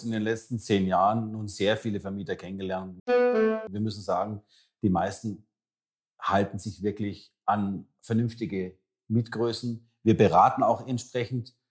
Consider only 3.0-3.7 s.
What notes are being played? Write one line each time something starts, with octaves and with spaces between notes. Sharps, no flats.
B3
A3